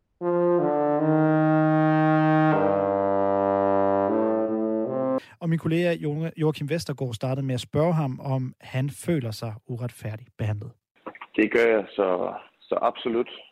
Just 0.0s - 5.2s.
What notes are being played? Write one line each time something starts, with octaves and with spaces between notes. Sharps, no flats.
F3
D3
D#3
G2
A2
A2
C3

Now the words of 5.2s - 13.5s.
Og min kollega Joachim Vestergaard startede med at spørge ham, om han føler sig uretfærdigt behandlet. Det gør jeg så, så absolut.